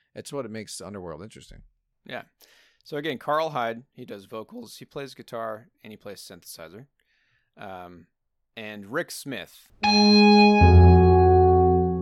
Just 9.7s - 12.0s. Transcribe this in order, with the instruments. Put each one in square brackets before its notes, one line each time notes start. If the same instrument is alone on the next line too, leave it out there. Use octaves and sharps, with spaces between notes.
[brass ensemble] G#3 [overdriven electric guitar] G#5
[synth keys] F2 [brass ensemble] F#4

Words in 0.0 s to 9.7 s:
it's what it makes Underworld interesting. Yeah. So again, Karl Hyde, he does vocals, he plays guitar, and he plays synthesizer. Um, and Rick Smith.